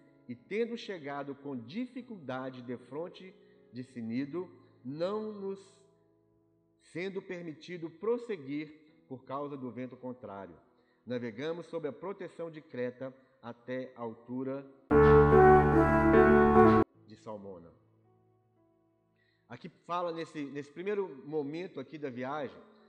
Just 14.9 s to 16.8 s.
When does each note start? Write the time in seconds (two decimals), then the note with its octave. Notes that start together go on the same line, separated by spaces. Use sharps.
14.91 D2 A4
15.32 A3 F#4
15.72 A3 E4
16.13 A3 F#4
16.54 A2 F#4
16.65 E4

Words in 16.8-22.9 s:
de Salmona. Aqui fala nesse, nesse primeiro momento aqui da viagem,